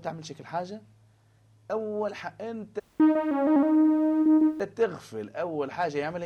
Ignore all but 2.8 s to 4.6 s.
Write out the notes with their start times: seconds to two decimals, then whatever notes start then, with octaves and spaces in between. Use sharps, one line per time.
3.00 D#4
3.15 D#4
3.31 C#4
3.47 D#4
3.56 C#4
3.63 D#4
4.26 D#4
4.41 D#4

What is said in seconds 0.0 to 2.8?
تعملش الحاجة أول ح... أنت